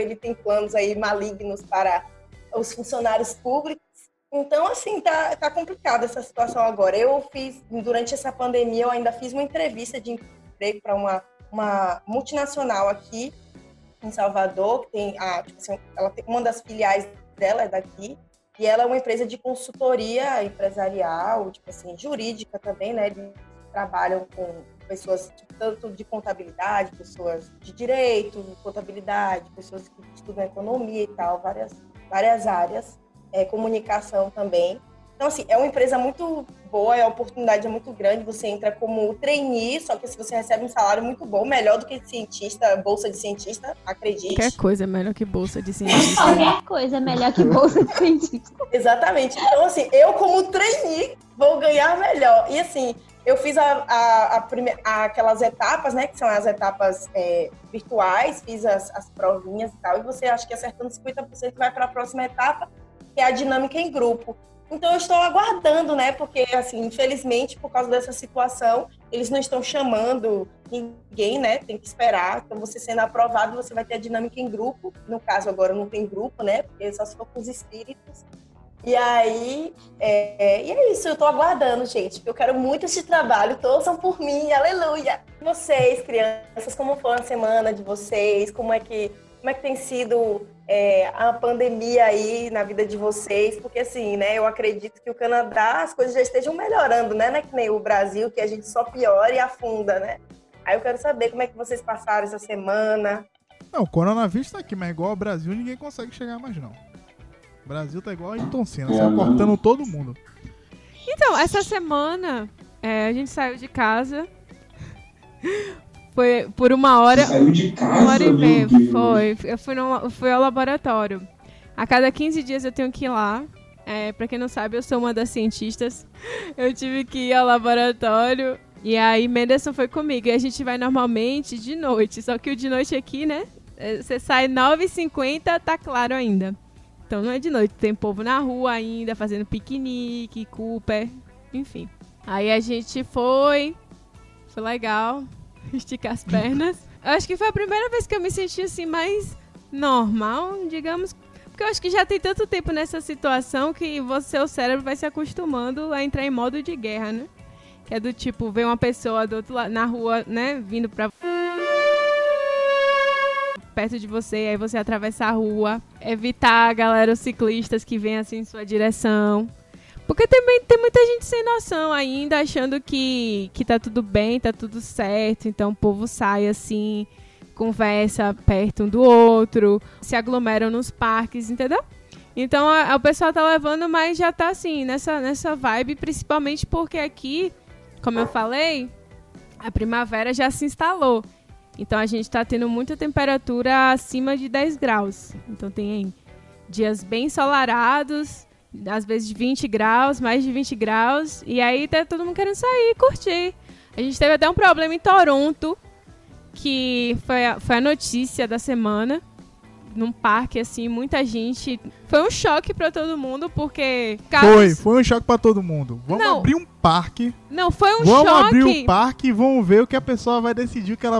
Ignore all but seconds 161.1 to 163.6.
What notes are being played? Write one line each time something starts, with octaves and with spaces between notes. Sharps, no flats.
F4
D5
C#5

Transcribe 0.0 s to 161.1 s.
Ele tem planos aí malignos para os funcionários públicos. Então, assim, tá, tá complicada essa situação agora. Eu fiz, durante essa pandemia, eu ainda fiz uma entrevista de emprego para uma uma multinacional aqui em Salvador, que tem a, tipo assim, ela tem uma das filiais dela é daqui, e ela é uma empresa de consultoria empresarial, tipo assim, jurídica também, né? Eles trabalham com pessoas tipo, tanto de contabilidade, pessoas de direito, contabilidade, pessoas que estudam economia e tal, várias, várias áreas, é, comunicação também. Então, assim, é uma empresa muito boa, a oportunidade é muito grande. Você entra como trainee, só que se você recebe um salário muito bom, melhor do que cientista, bolsa de cientista, acredite. Qualquer coisa é melhor que bolsa de cientista. Qualquer coisa é melhor que bolsa de cientista. Exatamente. Então, assim, eu como trainee vou ganhar melhor. E, assim, eu fiz a, a, a prime... aquelas etapas, né, que são as etapas é, virtuais, fiz as, as provinhas e tal, e você acha que acertando 50% vai para a próxima etapa, que é a dinâmica em grupo. Então eu estou aguardando, né? Porque assim, infelizmente, por causa dessa situação, eles não estão chamando ninguém, né? Tem que esperar. Então você sendo aprovado, você vai ter a dinâmica em grupo. No caso agora não tem grupo, né? Porque só se for com os espíritos. E aí, é, e é isso, eu tô aguardando, gente, eu quero muito esse trabalho, torçam por mim, aleluia! Vocês, crianças, como foi a semana de vocês? Como é que, como é que tem sido é, a pandemia aí na vida de vocês, porque assim, né, eu acredito que o Canadá as coisas já estejam melhorando, né, né, que nem o Brasil, que a gente só piora e afunda, né? Aí eu quero saber como é que vocês passaram essa semana. Não, o coronavírus tá aqui, mas igual ao Brasil ninguém consegue chegar mais não. O Brasil tá igual a Ayrton Senna, saiu cortando todo mundo. Então, essa semana é, a gente saiu de casa foi por uma hora. Saiu de casa, uma hora e meia. Foi. Eu fui, no, fui ao laboratório. A cada 15 dias eu tenho que ir lá. É, pra quem não sabe, eu sou uma das cientistas. Eu tive que ir ao laboratório. E aí, Menderson foi comigo. E a gente vai normalmente de noite. Só que o de noite aqui, né? é, Você sai 9h50, tá claro ainda. Então não é de noite. Tem povo na rua ainda, fazendo piquenique, Cooper, enfim. Aí a gente foi. Foi legal. Esticar as pernas. Eu acho que foi a primeira vez que eu me senti assim mais normal, digamos. Porque eu acho que já tem tanto tempo nessa situação que você, seu cérebro vai se acostumando a entrar em modo de guerra, né? Que é do tipo, ver uma pessoa do outro lado, na rua, né, vindo pra